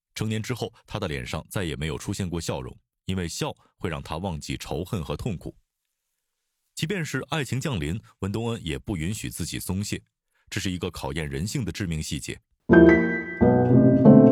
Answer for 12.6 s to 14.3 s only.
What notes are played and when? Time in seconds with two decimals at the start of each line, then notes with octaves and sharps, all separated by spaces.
12.69 D#2 F3 E4 G6
12.89 B6
13.41 B1 B3
13.70 A1 C3
14.04 B2 D3 A3 C4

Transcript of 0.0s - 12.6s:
成年之后，他的脸上再也没有出现过笑容，因为笑会让他忘记仇恨和痛苦。即便是爱情降临，文东恩也不允许自己松懈。这是一个考验人性的致命细节。